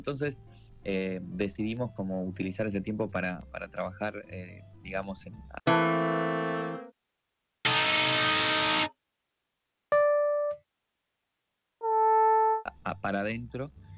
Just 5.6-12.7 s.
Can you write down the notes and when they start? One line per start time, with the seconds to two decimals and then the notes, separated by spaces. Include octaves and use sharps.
5.67 E3 A3 A#3 C4
7.67 D#4 A4
9.92 D5
11.84 A4